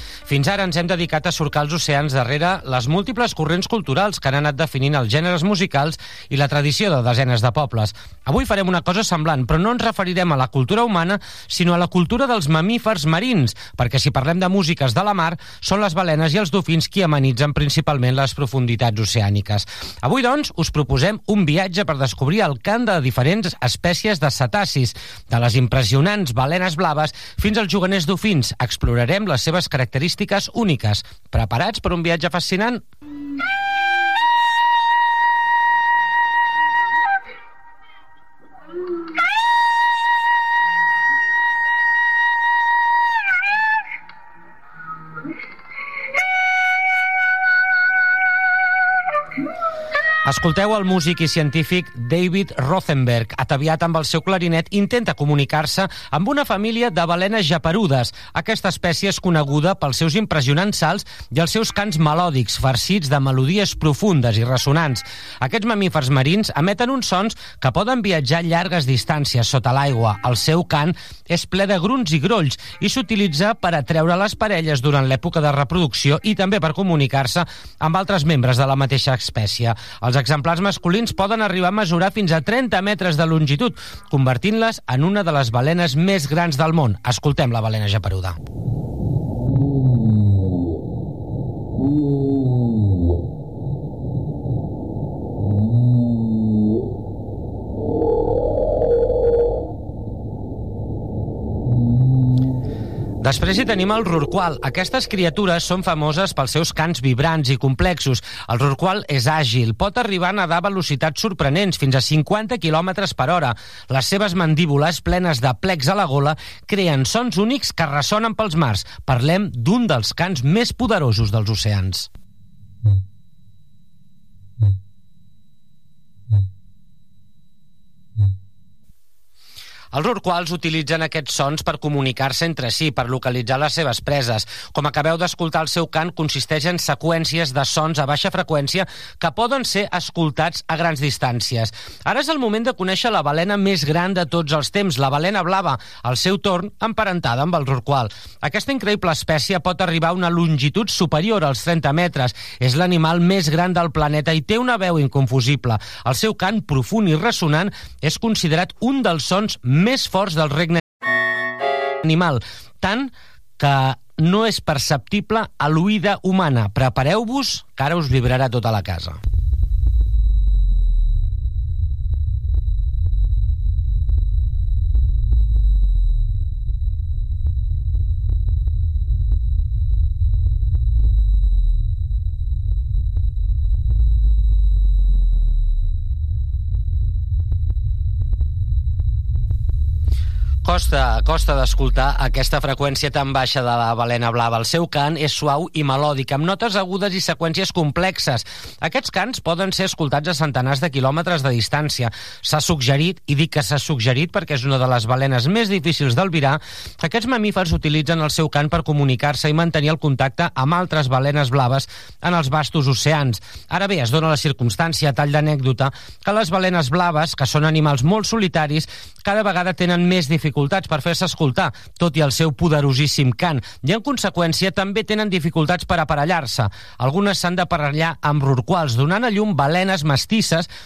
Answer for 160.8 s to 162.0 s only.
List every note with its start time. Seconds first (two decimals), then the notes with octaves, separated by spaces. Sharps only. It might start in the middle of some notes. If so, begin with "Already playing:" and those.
161.03 B2 E5 C#6 A6 A#6
161.59 G4 G#4 C#5 E5 F5